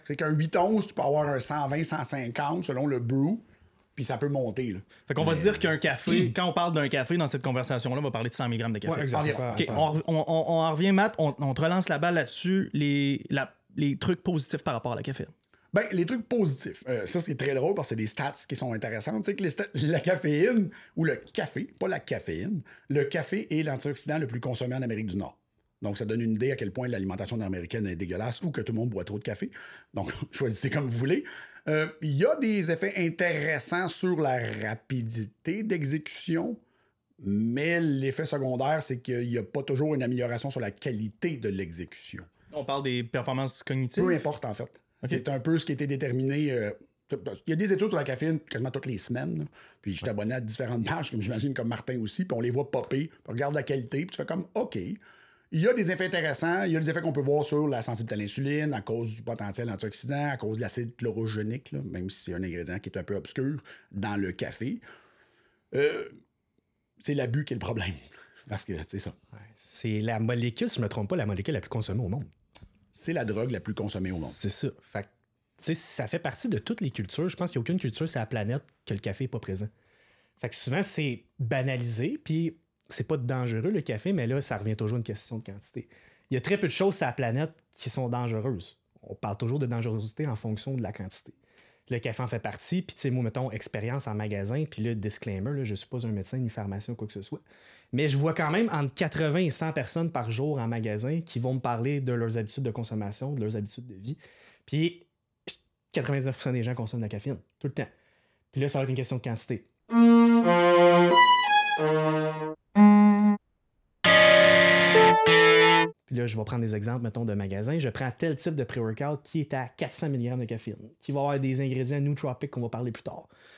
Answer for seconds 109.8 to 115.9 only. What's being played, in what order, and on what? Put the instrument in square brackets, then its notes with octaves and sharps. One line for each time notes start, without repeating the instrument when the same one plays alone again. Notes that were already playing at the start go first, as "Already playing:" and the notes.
[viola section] A#3
F3
B5
G#5
D#3
[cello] G#3
[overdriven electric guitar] F3 C#4 [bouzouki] D5 D#5
[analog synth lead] A4
[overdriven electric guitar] E3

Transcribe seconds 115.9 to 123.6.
Puis là, je vais prendre des exemples, mettons, de magasins. Je prends tel type de pré-workout qui est à 400 mg de caféine, qui va avoir des ingrédients nootropiques qu'on va parler plus tard.